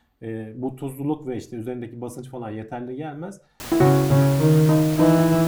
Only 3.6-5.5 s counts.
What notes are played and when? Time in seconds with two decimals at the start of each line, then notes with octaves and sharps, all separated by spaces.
3.72 E4
3.80 C#3 F#4
4.10 C#3
4.39 D#3
4.69 D#4
4.99 E3 D#4
5.18 E4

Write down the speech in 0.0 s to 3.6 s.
E, bu tuzluluk ve işte üzerindeki basınç falan yeterli gelmez.